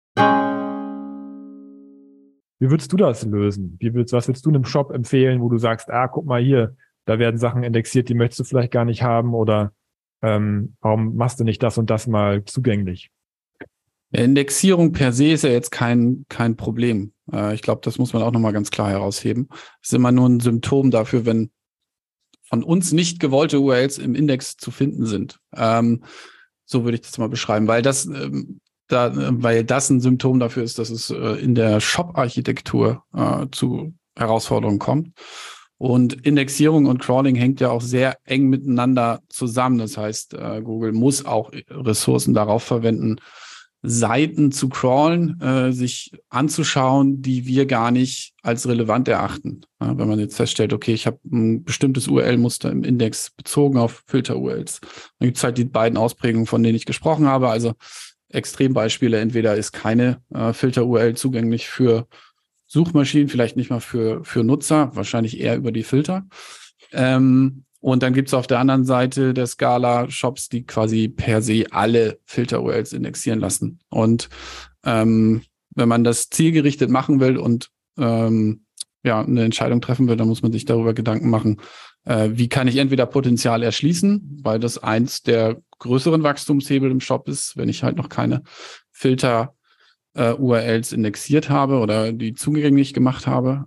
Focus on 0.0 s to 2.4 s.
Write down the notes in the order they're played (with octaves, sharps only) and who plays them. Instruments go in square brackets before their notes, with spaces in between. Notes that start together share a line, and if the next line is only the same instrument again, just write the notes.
[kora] G#3 C#4 G#4 G5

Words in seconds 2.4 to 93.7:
wie würdest du das lösen? Wie würdest, was würdest du einem Shop empfehlen, wo du sagst, ah, guck mal hier, da werden Sachen indexiert, die möchtest du vielleicht gar nicht haben oder ähm, warum machst du nicht das und das mal zugänglich? Indexierung per se ist ja jetzt kein, kein Problem. Äh, ich glaube, das muss man auch nochmal ganz klar herausheben. Es ist immer nur ein Symptom dafür, wenn von uns nicht gewollte URLs im Index zu finden sind. Ähm, so würde ich das mal beschreiben, weil das, ähm, da, weil das ein Symptom dafür ist, dass es äh, in der Shop-Architektur äh, zu Herausforderungen kommt. Und Indexierung und Crawling hängt ja auch sehr eng miteinander zusammen. Das heißt, äh, Google muss auch Ressourcen darauf verwenden, Seiten zu crawlen, äh, sich anzuschauen, die wir gar nicht als relevant erachten. Ja, wenn man jetzt feststellt, okay, ich habe ein bestimmtes URL-Muster im Index bezogen auf Filter-URLs. Dann gibt es halt die beiden Ausprägungen, von denen ich gesprochen habe. Also Extrembeispiele, entweder ist keine äh, Filter-URL zugänglich für Suchmaschinen, vielleicht nicht mal für, für Nutzer, wahrscheinlich eher über die Filter. Ähm, und dann gibt's auf der anderen Seite der Skala Shops, die quasi per se alle Filter-URLs indexieren lassen. Und ähm, wenn man das zielgerichtet machen will und ähm, ja, eine Entscheidung treffen will, dann muss man sich darüber Gedanken machen, äh, wie kann ich entweder Potenzial erschließen, weil das eins der größeren Wachstumshebel im Shop ist, wenn ich halt noch keine Filter äh, URLs indexiert habe oder die zugänglich gemacht habe.